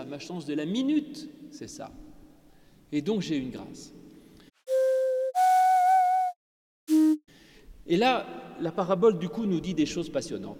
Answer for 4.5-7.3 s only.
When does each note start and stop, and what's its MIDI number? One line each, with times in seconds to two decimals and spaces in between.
4.69 5.29 72
5.34 6.28 78
6.89 7.12 63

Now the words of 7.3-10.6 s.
Et là, la parabole, du coup, nous dit des choses passionnantes.